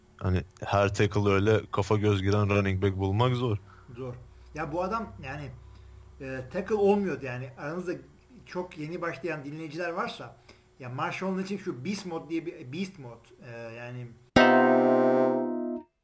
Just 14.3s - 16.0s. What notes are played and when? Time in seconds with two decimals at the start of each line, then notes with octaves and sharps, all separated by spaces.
14.36 C3 B3 D#4 F4 D#5 E5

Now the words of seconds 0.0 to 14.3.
hani her tackle öyle kafa göz giren running back bulmak zor. Zor. Ya bu adam yani e, tackle olmuyordu yani aranızda çok yeni başlayan dinleyiciler varsa ya Marshall için şu Beast Mode diye bir Beast Mode e, yani